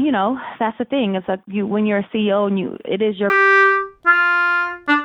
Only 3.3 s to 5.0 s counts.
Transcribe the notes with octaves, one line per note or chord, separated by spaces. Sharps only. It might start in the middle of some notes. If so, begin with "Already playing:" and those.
Already playing: G4
F4
D4